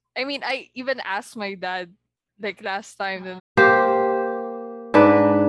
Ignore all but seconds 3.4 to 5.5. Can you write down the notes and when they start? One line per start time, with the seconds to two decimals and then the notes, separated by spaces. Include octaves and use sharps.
3.57 A#3 G4 C5
4.94 G#2 D4 B4